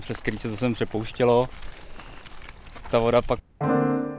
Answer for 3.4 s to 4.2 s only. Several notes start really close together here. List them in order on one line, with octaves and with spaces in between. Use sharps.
D3 C4 A#3 D4